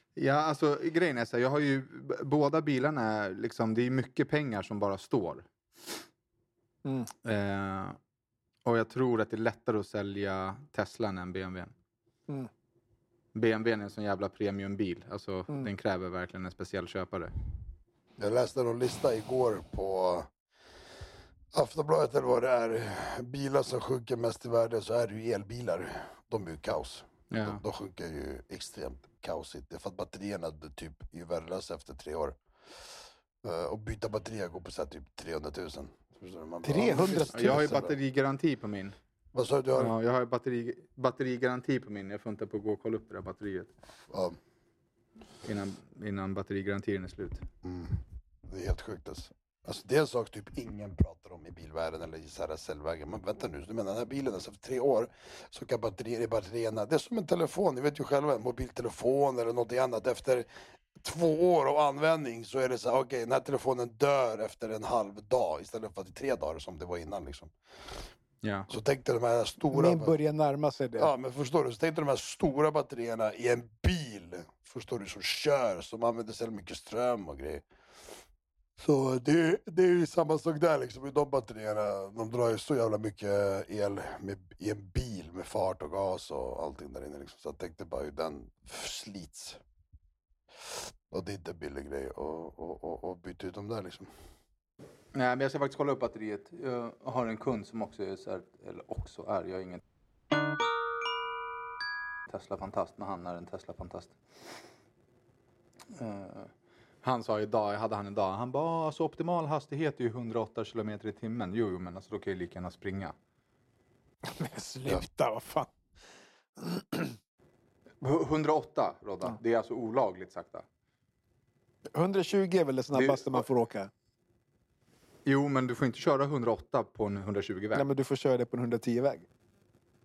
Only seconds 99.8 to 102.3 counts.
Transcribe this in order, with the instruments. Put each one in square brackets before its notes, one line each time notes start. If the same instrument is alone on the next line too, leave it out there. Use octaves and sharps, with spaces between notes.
[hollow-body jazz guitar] D3 D4 D#4 [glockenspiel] D6 F#6
[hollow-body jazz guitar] A#4 [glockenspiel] D6 D#6 F6
[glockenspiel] B5 D7
G#6